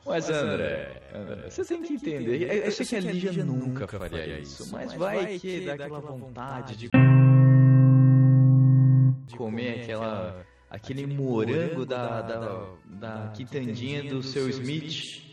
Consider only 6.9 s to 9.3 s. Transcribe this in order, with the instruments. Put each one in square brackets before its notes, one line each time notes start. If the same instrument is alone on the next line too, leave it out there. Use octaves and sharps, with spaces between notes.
[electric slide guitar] C3 D#3 C4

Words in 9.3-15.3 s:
comer aquela, aquele morango da, da, da quitandinha do seu Smith.